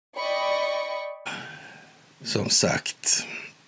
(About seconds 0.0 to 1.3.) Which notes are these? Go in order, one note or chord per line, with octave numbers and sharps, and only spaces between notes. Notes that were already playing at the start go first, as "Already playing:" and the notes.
D5 D#5 G5 B5 C#6